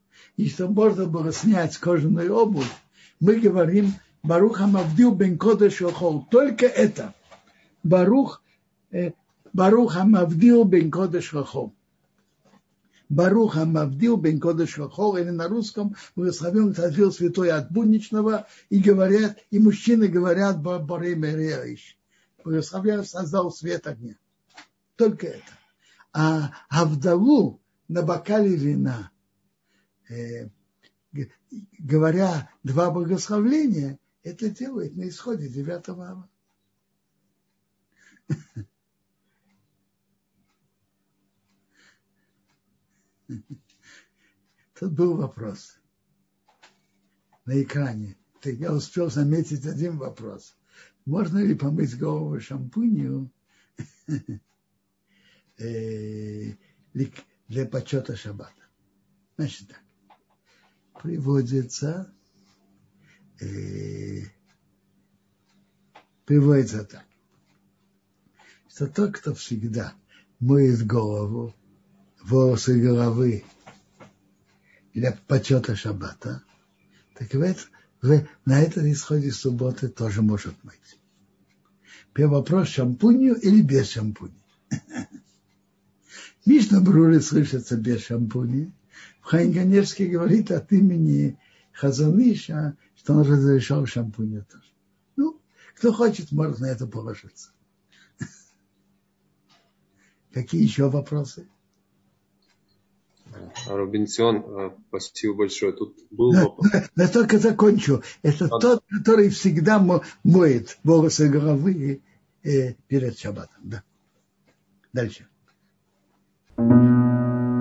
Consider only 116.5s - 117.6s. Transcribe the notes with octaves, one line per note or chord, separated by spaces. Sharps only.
A#2
B2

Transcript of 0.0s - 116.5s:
и чтобы можно было снять кожаную обувь, мы говорим Баруха Мавдил бен Кодеш Только это. Барух, э, Баруха Мавдил бен Кодеш Баруха Мавдил бен Кодеш или на русском благословен отвел святой от будничного, и говорят, и мужчины говорят Боре Мереиш. Благословляю, создал свет огня. Только это. А, а вдову на бокале вина, э, говоря два благословления, это делает на исходе девятого ава. Тут был вопрос на экране. Я успел заметить один вопрос. Можно ли помыть голову шампунью э, для почета шаббата? Значит так. Приводится приводится так, что тот, кто всегда моет голову, волосы головы для почета шаббата, так говорит, на этом исходе субботы тоже может мыть. Первый вопрос, шампунью или без шампуня? Мишна Брури слышится без шампуня. Хайнганевский говорит от имени Хазаныша, что он разрешал шампунь тоже. Ну, кто хочет, может на это положиться. Какие еще вопросы? Робинсон, э, спасибо большое. Тут был да, вопрос. Да, только закончу. Это а... тот, который всегда моет волосы головы э, перед шаббатом. Да. Дальше.